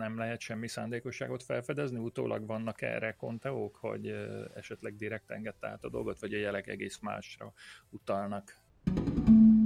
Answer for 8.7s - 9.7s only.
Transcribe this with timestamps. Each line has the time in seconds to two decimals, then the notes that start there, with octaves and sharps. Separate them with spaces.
8.87 F#3
8.97 E4
9.07 D4
9.17 B3
9.27 A3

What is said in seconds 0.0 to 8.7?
nem lehet semmi szándékosságot felfedezni? Utólag vannak erre konteók, hogy esetleg direkt engedte át a dolgot, vagy a jelek egész másra utalnak,